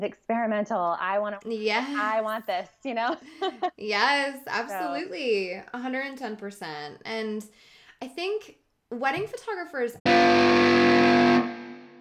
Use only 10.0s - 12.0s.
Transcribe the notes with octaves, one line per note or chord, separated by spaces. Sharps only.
B3 F4